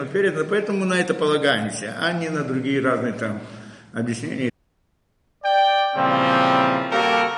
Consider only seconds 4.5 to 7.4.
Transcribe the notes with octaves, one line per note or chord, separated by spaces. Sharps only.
D5 G5
A#2 C#3 E3 F3 G3 C4
G3 A#3 F#4 G4 A4 A#4